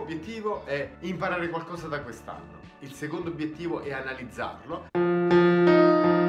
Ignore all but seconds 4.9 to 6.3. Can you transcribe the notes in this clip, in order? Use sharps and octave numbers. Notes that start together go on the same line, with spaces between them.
F3
F3
D#4
F3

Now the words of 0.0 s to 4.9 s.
obiettivo è imparare qualcosa da quest'anno. Il secondo obiettivo è analizzarlo.